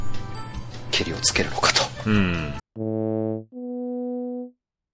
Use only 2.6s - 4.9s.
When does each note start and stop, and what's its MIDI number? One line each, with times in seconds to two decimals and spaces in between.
2.77 3.37 45
3.54 4.44 59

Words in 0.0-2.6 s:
蹴りをつけるのかと、うん。